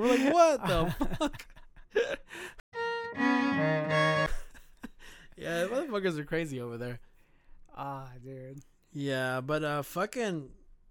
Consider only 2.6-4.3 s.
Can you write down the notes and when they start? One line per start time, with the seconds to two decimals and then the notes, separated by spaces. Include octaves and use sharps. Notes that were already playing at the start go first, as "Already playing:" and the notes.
2.75 A#4
3.17 B3 C#4
3.56 D#3
3.88 D#3 C#5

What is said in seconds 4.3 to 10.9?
Yeah, motherfuckers are crazy over there. Ah, dude. Yeah, but uh, fucking,